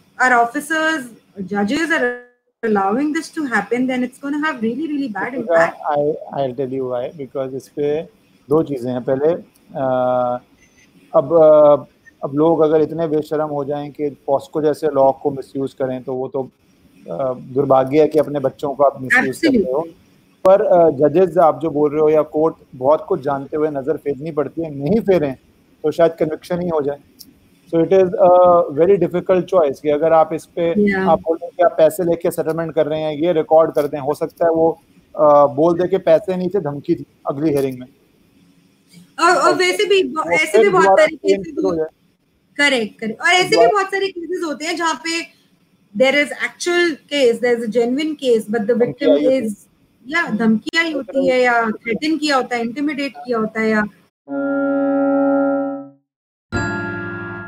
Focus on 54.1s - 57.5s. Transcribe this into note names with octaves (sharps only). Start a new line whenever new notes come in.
C#3 C4 C#4
A1 G2 F3 G#3 F6 G#6 E7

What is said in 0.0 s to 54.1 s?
our officers judges are allowing this to happen then it's going to have really really bad impact. I i'll tell you why. Because इस पे दो चीज़ें हैं। पहले आ, अब अब लोग अगर इतने बेशरम हो जाएँ कि पॉस्को जैसे लॉ को मिसयूज करें तो वो तो दुर्भाग्य है कि अपने बच्चों को आप मिसयूज कर रहे हो पर जजेस आप जो बोल रहे हो या कोर्ट बहुत कुछ जानते हुए नज़र फेरनी पड़ती है नहीं फेरें तो शायद कन्विक्शन ही हो जाए। So it is a very difficult choice कि अगर आप इस पे yeah. आप बोल रहे कि आप पैसे लेके सेटलमेंट कर रहे हैं ये रिकॉर्ड कर दें हो सकता है वो आ, बोल दे के पैसे नहीं थे धमकी थी अगली हियरिंग में। और, और वैसे भी ऐसे भी बहुत तरीके से करेक्ट करेक्ट और ऐसे भी बहुत सारे केसेस होते हैं जहाँ पे there is actual case there is a genuine case but the victim is या धमकी आई होती है या थ्रेटन किया होता है इंटिमिडेट किया होता है या